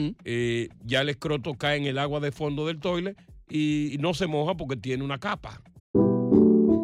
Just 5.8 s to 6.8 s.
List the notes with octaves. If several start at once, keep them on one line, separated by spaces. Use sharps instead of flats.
B2 G3 B3 E4 G4
F#3 A3 D4 G4
E4